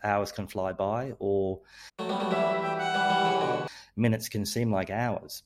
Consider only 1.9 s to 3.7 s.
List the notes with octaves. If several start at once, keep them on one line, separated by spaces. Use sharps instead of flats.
F#3 A3
G3 B3
F#3 A3
E3 G3 E5
G5
F#5
E3 G3
E3 G3
C#3 E3
B2 D3